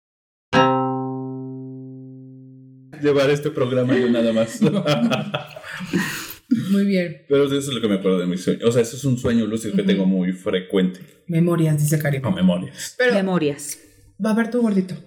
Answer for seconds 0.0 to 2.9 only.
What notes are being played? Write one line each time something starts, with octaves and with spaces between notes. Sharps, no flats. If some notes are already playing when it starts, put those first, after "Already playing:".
C3 C4 A#5